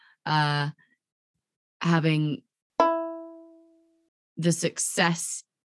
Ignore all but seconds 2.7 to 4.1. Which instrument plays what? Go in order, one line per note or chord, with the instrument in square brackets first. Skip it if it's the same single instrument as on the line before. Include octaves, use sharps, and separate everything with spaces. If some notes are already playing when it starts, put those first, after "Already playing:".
[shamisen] E4